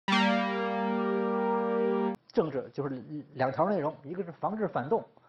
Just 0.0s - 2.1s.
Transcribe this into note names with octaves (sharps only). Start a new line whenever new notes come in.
G3 A#3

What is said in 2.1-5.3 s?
政治就是两条内容，一个是防止反动，